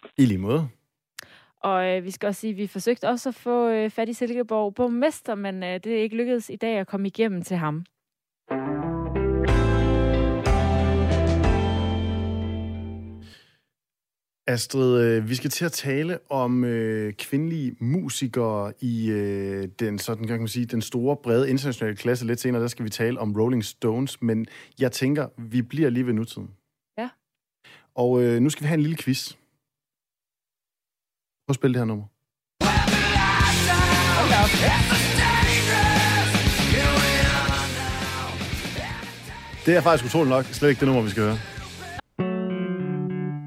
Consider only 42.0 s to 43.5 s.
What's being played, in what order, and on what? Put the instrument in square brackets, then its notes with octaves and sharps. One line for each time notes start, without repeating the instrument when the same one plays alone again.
[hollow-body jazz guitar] F#3 [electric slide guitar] A3
[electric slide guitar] F3
D3
D3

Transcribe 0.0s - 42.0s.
I lige måde. Og øh, vi skal også sige, at vi forsøgte også at få øh, fat i Silkeborg borgmester, men øh, det er ikke lykkedes i dag at komme igennem til ham. Astrid, øh, vi skal til at tale om øh, kvindelige musikere i øh, den sådan kan man sige den store brede internationale klasse lidt senere. Der skal vi tale om Rolling Stones, men jeg tænker, vi bliver lige ved nutiden. Ja. Og øh, nu skal vi have en lille quiz. Prøv at spille det her nummer. Det er faktisk utroligt nok slet ikke det nummer, vi skal høre.